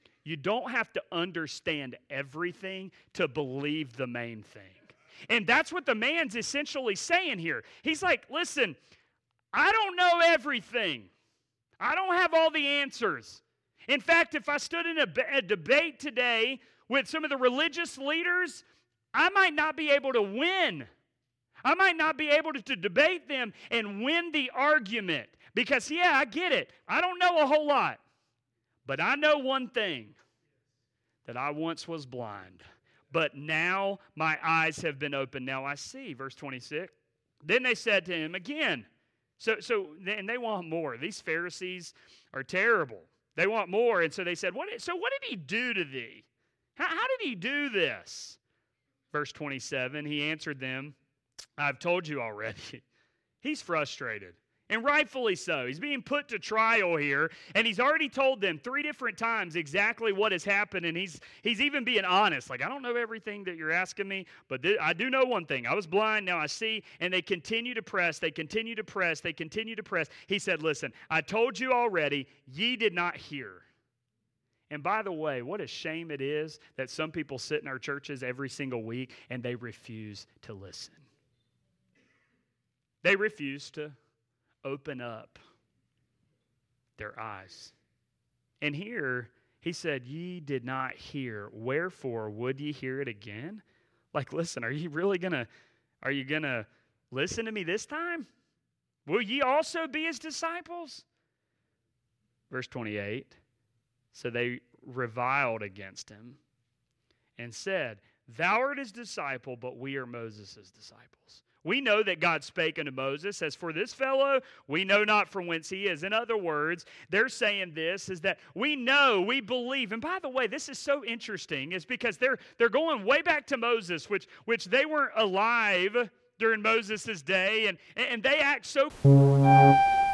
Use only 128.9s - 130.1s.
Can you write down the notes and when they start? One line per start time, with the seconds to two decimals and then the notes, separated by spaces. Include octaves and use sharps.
129.04 C#3
129.46 G5